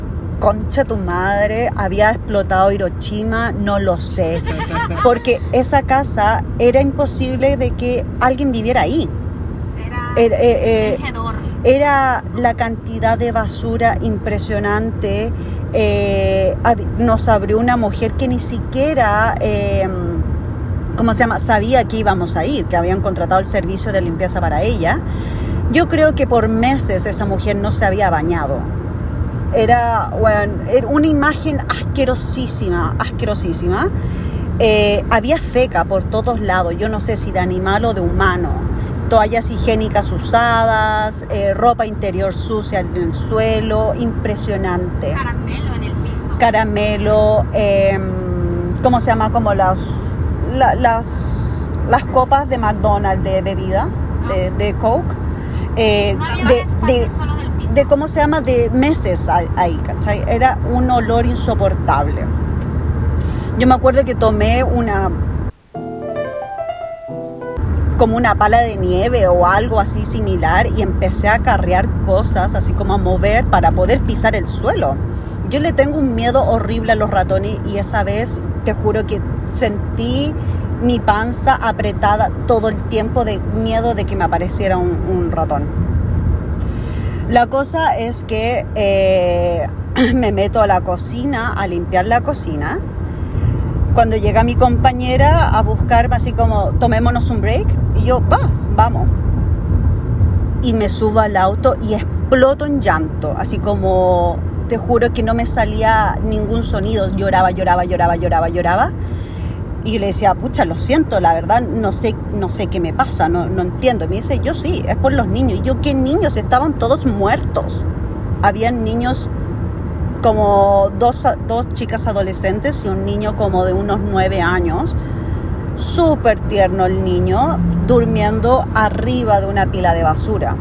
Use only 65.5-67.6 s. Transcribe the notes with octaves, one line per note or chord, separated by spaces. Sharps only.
E2 B2 A3 F5
D5
E5
D5
C5
D5
G5
E5
F5
E5
C3 E3 B3
B4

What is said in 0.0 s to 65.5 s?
concha tu madre, había explotado Hiroshima, no lo sé. Porque esa casa era imposible de que alguien viviera ahí. Era Era, eh, eh, era la cantidad de basura impresionante. Eh, nos abrió una mujer que ni siquiera, eh, ¿cómo se llama? Sabía que íbamos a ir, que habían contratado el servicio de limpieza para ella. Yo creo que por meses esa mujer no se había bañado. Era, bueno, era una imagen asquerosísima, asquerosísima. Eh, había feca por todos lados, yo no sé si de animal o de humano. Toallas higiénicas usadas, eh, ropa interior sucia en el suelo, impresionante. Caramelo en el piso. Caramelo, eh, ¿cómo se llama? Como las, la- las, las copas de McDonald's de bebida, de, de Coke. Eh, no de, de- de cómo se llama, de meses ahí, ¿cachai? Era un olor insoportable. Yo me acuerdo que tomé una